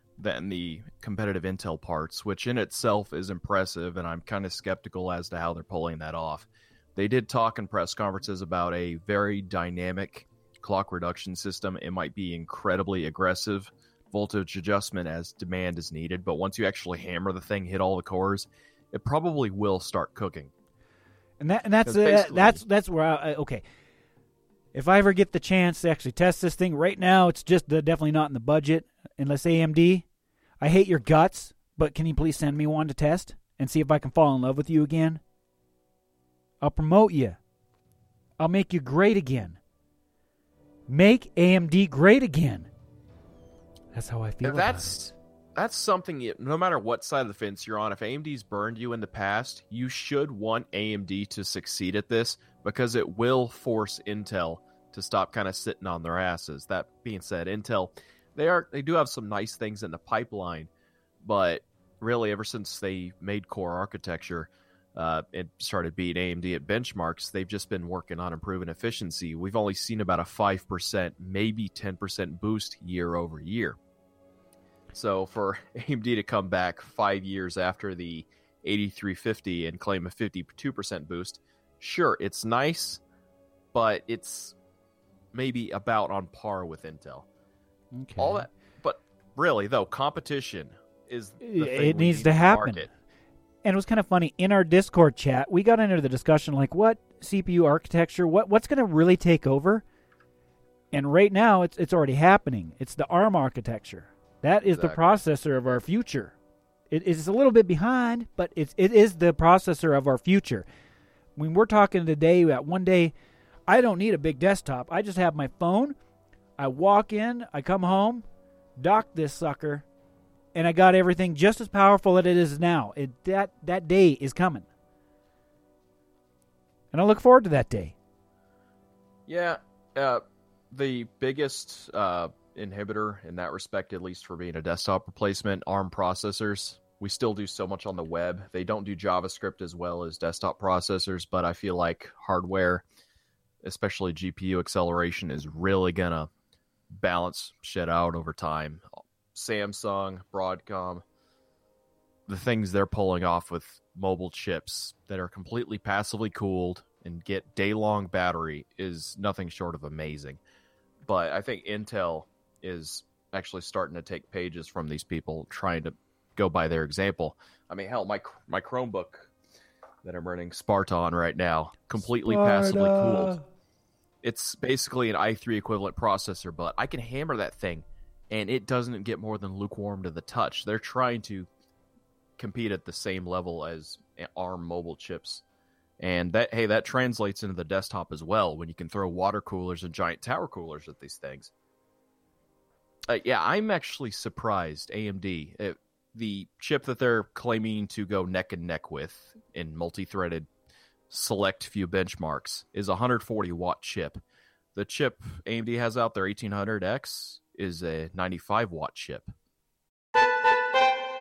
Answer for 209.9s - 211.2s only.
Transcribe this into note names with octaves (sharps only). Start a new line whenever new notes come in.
B4 A5
B4 A5
C5 G5